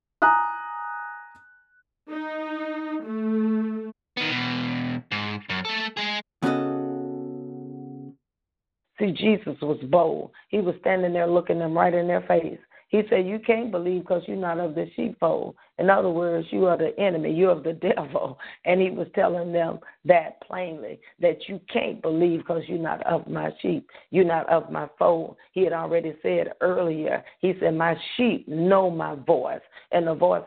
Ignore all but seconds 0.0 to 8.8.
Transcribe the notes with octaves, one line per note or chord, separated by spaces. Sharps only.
G#5 A#5 D#6 F#6
D#4
A3
D#3 B3
E2 B2
G#2
F#2
A3 A4
G#3 G#4
C#3 B3 C#4 F#4 A4 D#5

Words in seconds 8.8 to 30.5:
See, Jesus was bold. He was standing there looking them right in their face. He said, You can't believe because you're not of the sheepfold. In other words, you are the enemy, you're of the devil. And he was telling them that plainly, that you can't believe because you're not of my sheep, you're not of my fold. He had already said earlier, he said, My sheep know my voice, and the voice